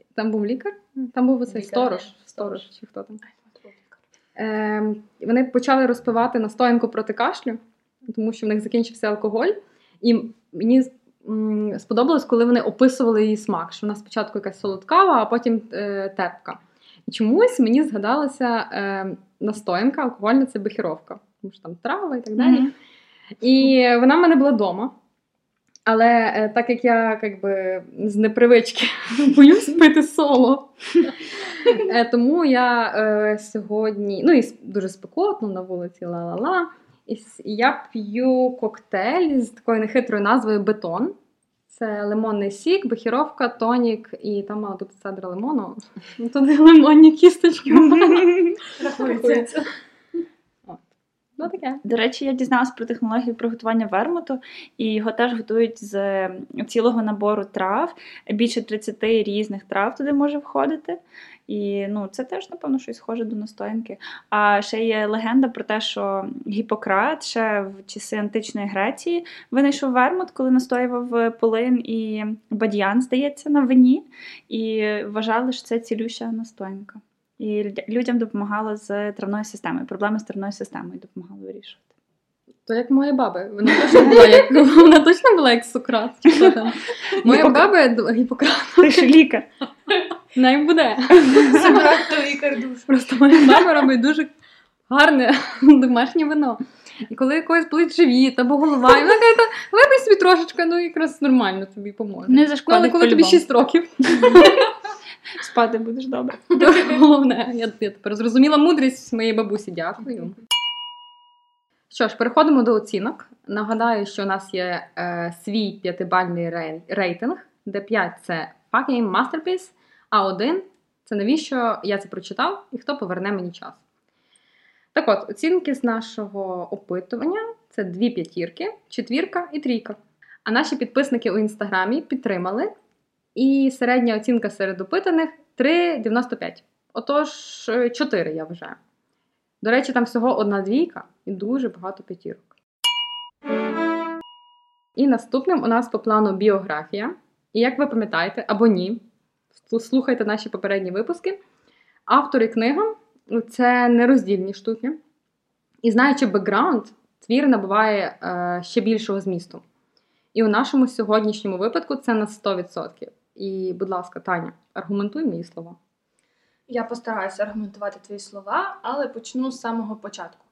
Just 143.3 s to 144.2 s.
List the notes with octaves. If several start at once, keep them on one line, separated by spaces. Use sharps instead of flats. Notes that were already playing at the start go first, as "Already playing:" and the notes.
F#3 A3 C#4 D4
E4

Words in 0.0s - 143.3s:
Там був лікар? Там був оцей сторож. Сторож, чи хто там. Е, вони почали розпивати настоянку проти кашлю, тому що в них закінчився алкоголь. І мені сподобалось, коли вони описували її смак, що вона спочатку якась солодкава, а потім е, терпка. І чомусь мені згадалася е, настоянка, алкогольна це бихіровка, тому що там трава і так далі. Мгм. І вона в мене була вдома. Але е, так як я как би, з непривички боюсь пити соло, е, тому я е, сьогодні, ну і дуже спекотно на вулиці ла-ла-ла. І і я п'ю коктейль з такою нехитрою назвою бетон. Це лимонний сік, бахіровка, тонік, і там мала бути цедра лимону. Ну, Туди лимонні кісточки. Рахується. Ну таке. До речі, я дізналася про технологію приготування вермуту, і його теж готують з цілого набору трав. Більше 30 різних трав туди може входити. І ну, це теж, напевно, щось схоже до настоянки. А ще є легенда про те, що Гіппократ ще в часи античної Греції винайшов вермут, коли настоював полин і бадьян, здається, на вині. І вважали, що це цілюща настоянка. І людям допомагала з травною системою. Проблеми з травною системою допомагали вирішувати. То як моя баба. Вона точно була як вона точно була як Сократ. Моя баба Гіппократ. Ти ж лікар. Не буде. Собрати кардуш. Просто моя баба робить дуже гарне домашнє вино. І коли якось болить живіт або голова, і вона каже, «Та випий собі трошечки, ну якраз нормально тобі поможе. Не Але коли тобі по-любому. 6 років, Спати будеш добре. головне. Я, тепер зрозуміла мудрість моєї бабусі. Дякую. Що ж, переходимо до оцінок. Нагадаю, що у нас є е, свій п'ятибальний рей- рейтинг, де 5 це fucking masterpiece, а 1 це навіщо я це прочитав і хто поверне мені час. Так от, оцінки з нашого опитування це дві п'ятірки, четвірка і трійка. А наші підписники у інстаграмі підтримали. І середня оцінка серед опитаних 3,95. Отож, 4, я вважаю. До речі, там всього одна двійка і дуже багато п'ятірок.